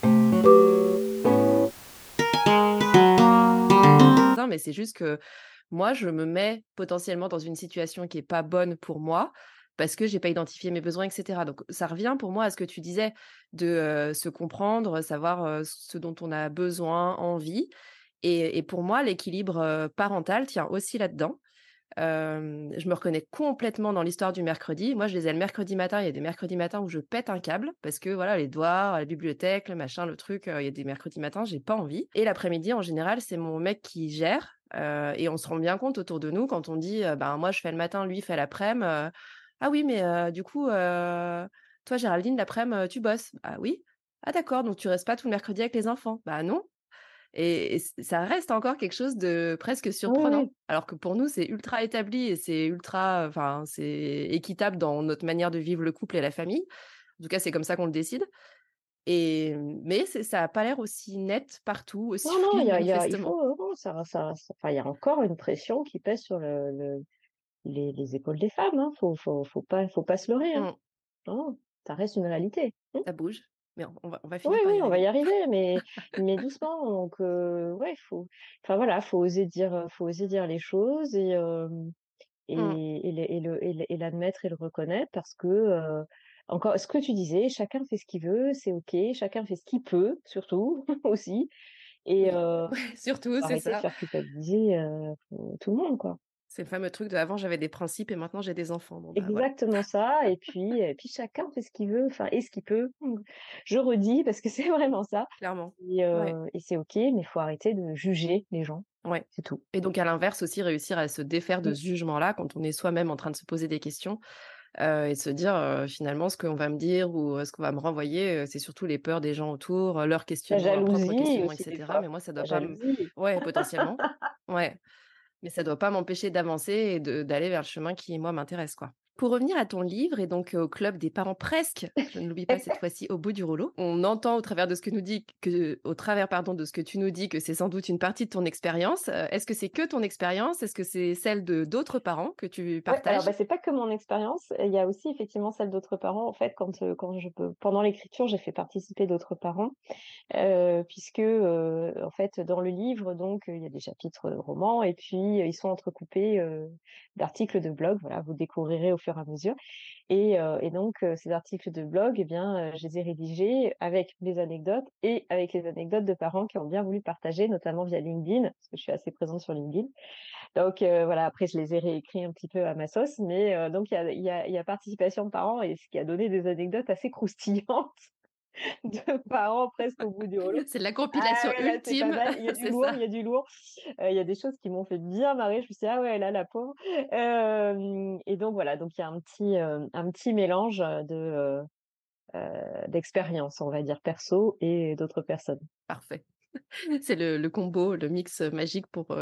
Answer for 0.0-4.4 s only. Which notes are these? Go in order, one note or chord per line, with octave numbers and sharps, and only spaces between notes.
C3 A3
F#3
F#3 G4 B4 D6
A2 B3 C#4
A#4
G#5
G#3
B4
F#3
A#3
G3
D3
C4
A#4